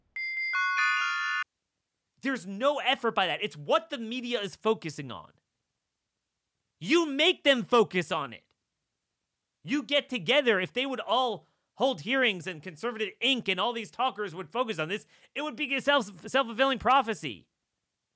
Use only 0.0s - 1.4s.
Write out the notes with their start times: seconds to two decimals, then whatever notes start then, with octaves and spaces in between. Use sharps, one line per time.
0.16 C7
0.37 C7
0.53 C#6 F#6
0.77 D#6 F#6 A6 C7 D7 D#7
0.97 F6 F7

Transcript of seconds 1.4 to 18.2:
There's no effort by that. It's what the media is focusing on. You make them focus on it. You get together. If they would all hold hearings and conservative Inc. and all these talkers would focus on this, it would be a self fulfilling prophecy.